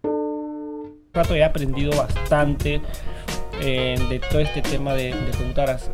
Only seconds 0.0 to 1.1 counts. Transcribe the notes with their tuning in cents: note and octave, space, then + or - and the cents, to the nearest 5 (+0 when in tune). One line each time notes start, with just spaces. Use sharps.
D4 +35 A4 +0